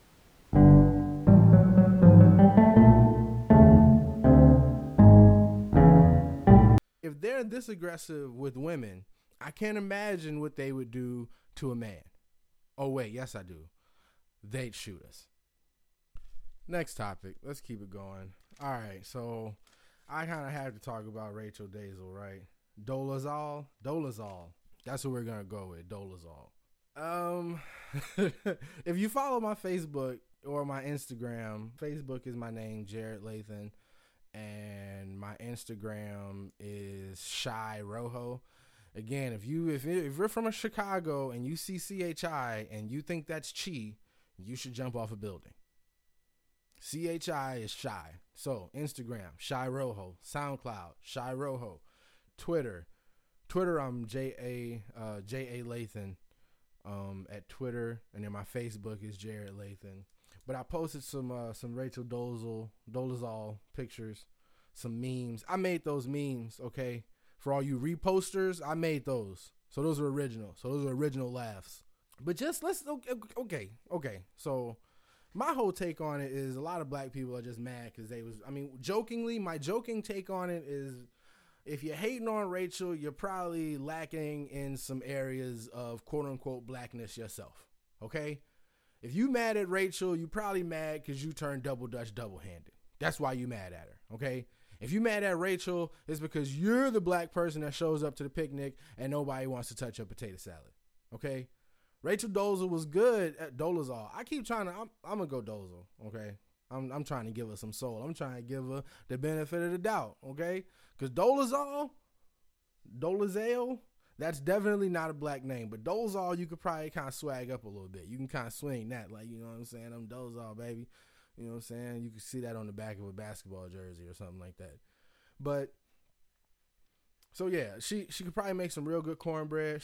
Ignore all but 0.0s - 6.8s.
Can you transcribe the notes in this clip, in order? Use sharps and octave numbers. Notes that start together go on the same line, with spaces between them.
G1 G2 D3
A1 A2 G3
F#3
F#3
A1 G#2 F3
F#3
G3
A3
B1 A#2 A3
F1 D#2 C#3 A3
D2 C3
G#1 G#2 G#3
F#1 E2 C#3
B1 A2 G3